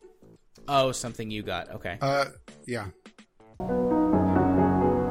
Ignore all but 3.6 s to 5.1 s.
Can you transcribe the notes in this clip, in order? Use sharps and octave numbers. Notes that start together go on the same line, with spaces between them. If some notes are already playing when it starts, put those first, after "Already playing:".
Already playing: B2 F#3 F5
B3
D#4
F#2 G#4
C#3 F#4
F#3 G#4
B3 G#4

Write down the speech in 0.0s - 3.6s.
Oh, something you got. Okay. Uh, yeah.